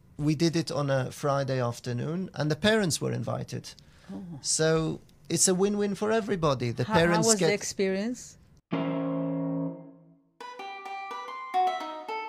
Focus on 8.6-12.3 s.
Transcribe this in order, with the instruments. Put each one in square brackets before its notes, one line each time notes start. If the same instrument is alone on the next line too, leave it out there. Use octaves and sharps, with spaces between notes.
[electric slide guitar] E3 C#4 A#4 C5 E5
[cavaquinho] B4
G4
G4
B4
C6
F#4
E5
D#4
A4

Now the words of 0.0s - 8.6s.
we did it on a Friday afternoon, and the parents were invited. So it's a win-win for everybody. The How, how parents was get the experience?